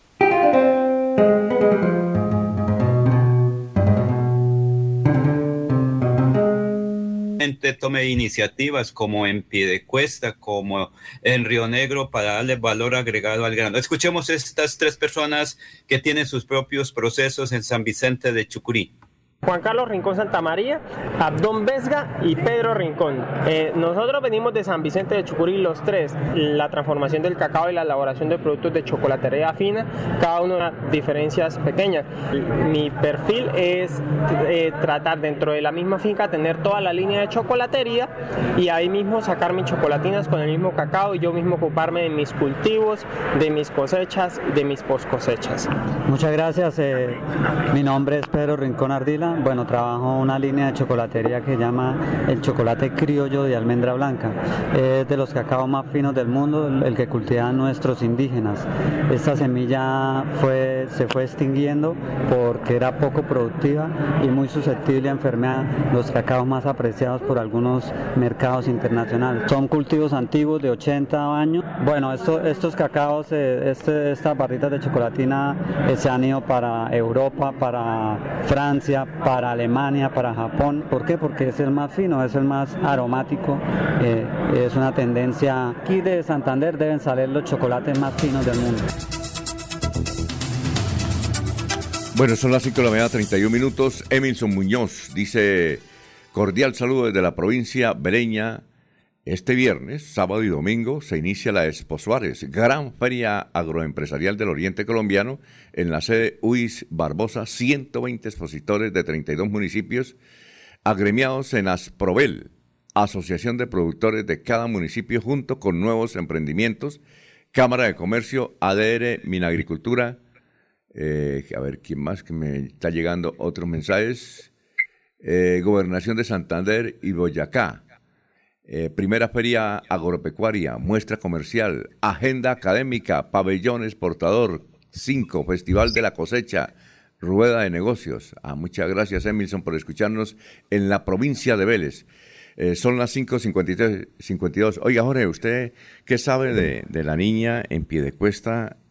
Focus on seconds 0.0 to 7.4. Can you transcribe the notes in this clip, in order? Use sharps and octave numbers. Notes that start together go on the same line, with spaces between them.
G4
F4
D4
C4
G#3
B3
G#3
G3
F3
G#2
G#2
G#2
G#2
B2
C3
B2
G2
G#2
B2
B2
D3
C3
D3
C3
B2
C3
G#3